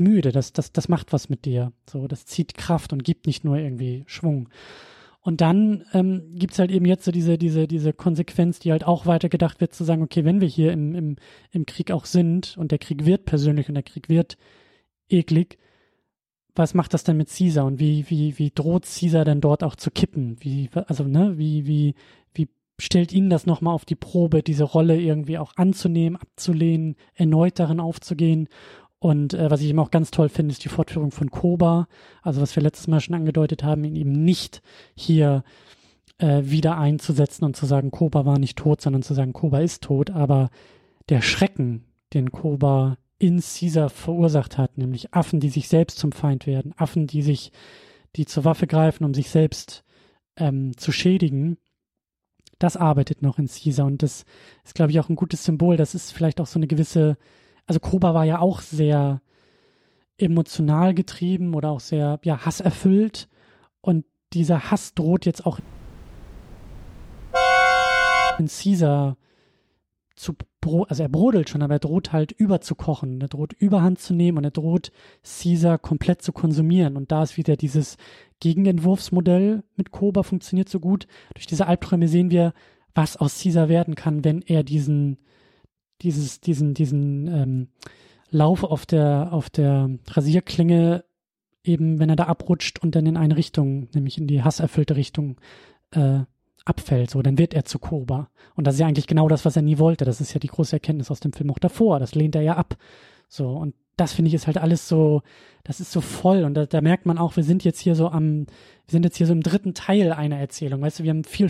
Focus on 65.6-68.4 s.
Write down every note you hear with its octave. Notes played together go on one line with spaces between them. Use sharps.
C5 F5 F#5 C#6